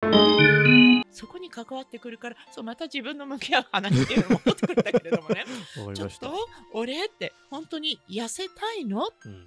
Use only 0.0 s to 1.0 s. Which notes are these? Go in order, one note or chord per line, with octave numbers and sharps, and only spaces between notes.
A3
G#3 D#4
D3
B3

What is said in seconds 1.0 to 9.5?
そこに関わってくるからそうまた自分の向き合う話っていうのも戻ってくるんだけれどもね。ちょっと俺って本当に痩せたいの？うん。